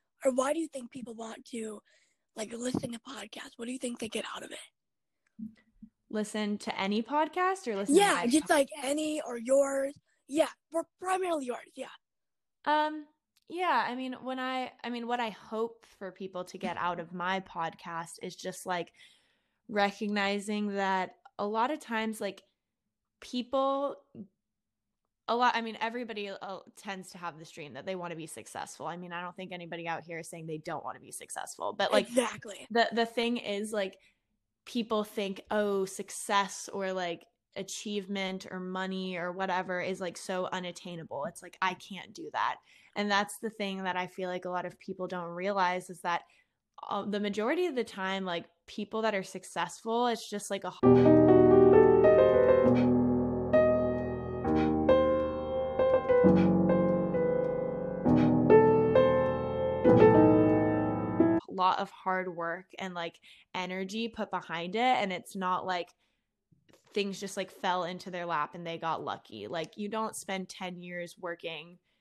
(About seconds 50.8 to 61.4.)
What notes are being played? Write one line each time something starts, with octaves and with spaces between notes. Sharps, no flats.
E1 E2 B2 G4
D#4
F#4
G4
A4
D#5
C5
B4
C5
E1 E2 B2
D#5
D#2 D#3
C5
C5
C5
B4
F#1 F#2 E3
C5
B4
E1 E2 D#3
A4
C5
B1 A2 E3 B4
A4
D#4
E4